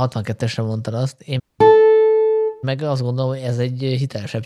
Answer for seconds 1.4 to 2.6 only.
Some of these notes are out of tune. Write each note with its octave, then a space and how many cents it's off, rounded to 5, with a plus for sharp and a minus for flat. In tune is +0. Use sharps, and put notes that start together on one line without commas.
A4 -10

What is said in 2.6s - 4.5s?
meg azt gondolom, hogy ez egy hitelesebb